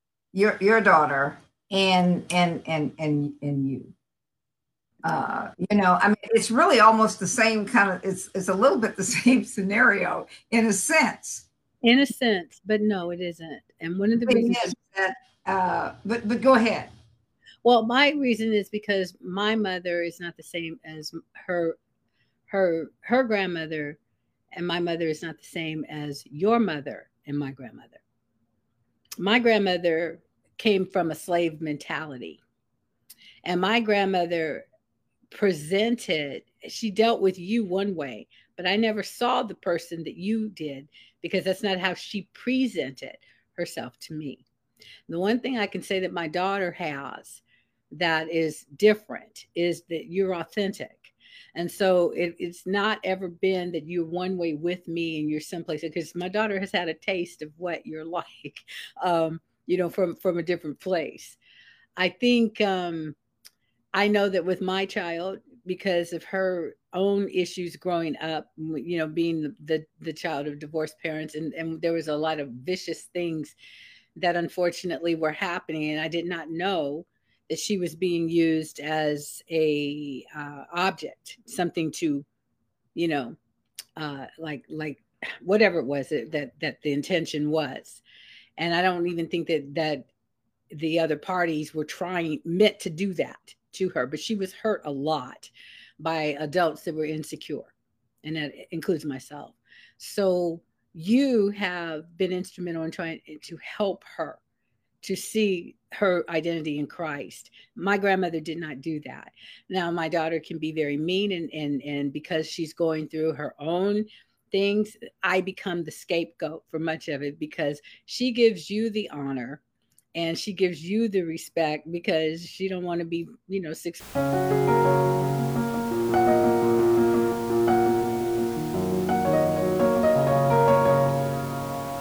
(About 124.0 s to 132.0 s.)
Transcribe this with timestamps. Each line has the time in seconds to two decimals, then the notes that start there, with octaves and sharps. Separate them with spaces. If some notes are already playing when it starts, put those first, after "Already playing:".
124.15 C#3 C#4
124.33 F#3 F#4
124.50 C#3 G#4
124.67 A#3 A#4
124.85 C#3 C#5
125.03 F#3
125.21 C#3
125.38 A#3
125.56 A#3
125.74 A#3
125.91 A#2
126.09 A#2 F#5
126.26 A#3 D#5
126.44 A#3
126.62 A#2
126.79 A#2
126.97 A#3
127.14 A#3
127.32 A#2
127.50 A#2
127.67 A#3 F#5
127.86 A#3
128.03 A#2
128.20 A#2
128.38 A#3
128.56 D#3
128.74 F#2
128.91 F#3
129.09 A#3 F#5
129.25 D#3 C#5
129.33 D#5
129.44 F#2
129.56 C#5
129.62 F#3
129.79 A#3 C#5
129.96 A#3
130.03 D#5
130.15 C#3
130.27 C#3 C#5
130.50 A#3 A#4
130.67 A#3 C#5
130.85 C#3 C#5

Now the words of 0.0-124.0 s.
your your daughter, and and and and and you? uh, you know, I mean, it's really almost the same kind of. It's it's a little bit the same scenario in a sense. In a sense, but no, it isn't. And one of the reasons is that, uh, but but go ahead. Well, my reason is because my mother is not the same as her her her grandmother, and my mother is not the same as your mother and my grandmother. My grandmother came from a slave mentality. And my grandmother presented she dealt with you one way but i never saw the person that you did because that's not how she presented herself to me the one thing i can say that my daughter has that is different is that you're authentic and so it, it's not ever been that you're one way with me and you're someplace because my daughter has had a taste of what you're like um, you know from from a different place i think um, I know that with my child, because of her own issues growing up, you know, being the, the, the child of divorced parents. And, and there was a lot of vicious things that unfortunately were happening. And I did not know she was being used as a uh, object, something to, you know, uh, like, like whatever it was that, that, that the intention was. And I don't even think that, that the other parties were trying, meant to do that to her, but she was hurt a lot by adults that were insecure, and that includes myself. So you have been instrumental in trying to help her to see her identity in Christ. My grandmother did not do that. Now my daughter can be very mean and and and because she's going through her own things, I become the scapegoat for much of it because she gives you the honor and she gives you the respect because she don't want to be you know six